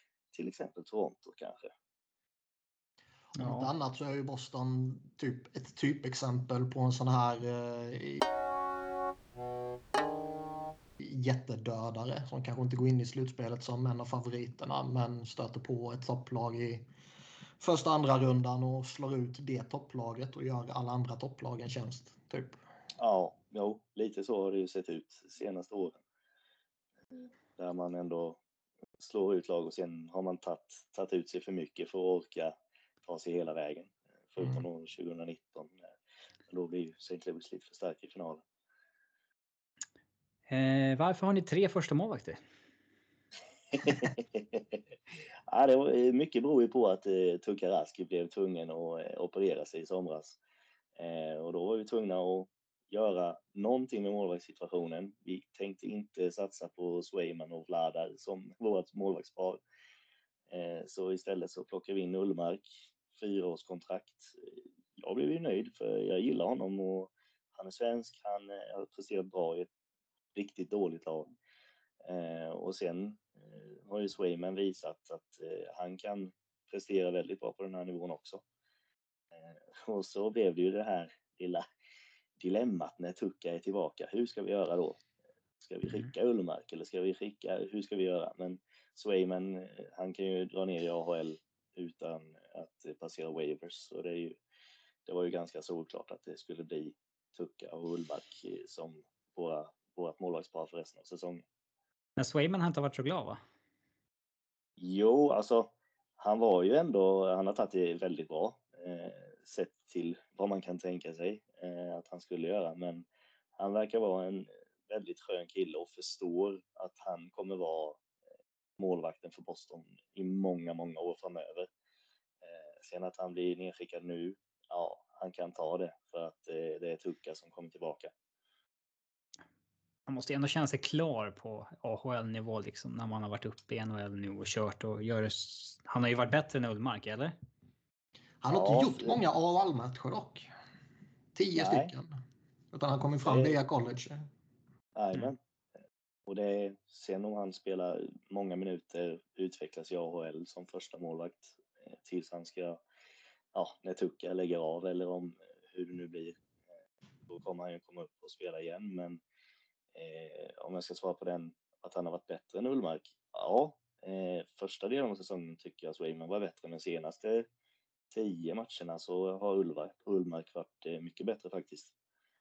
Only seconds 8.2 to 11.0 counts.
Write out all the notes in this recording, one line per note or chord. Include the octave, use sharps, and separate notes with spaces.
C#4 D#4 F#4
B2
D3 D#3 G#4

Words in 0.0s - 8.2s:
till exempel Toronto kanske. Om inte annat så är ju Boston typ ett typexempel på en sån här eh,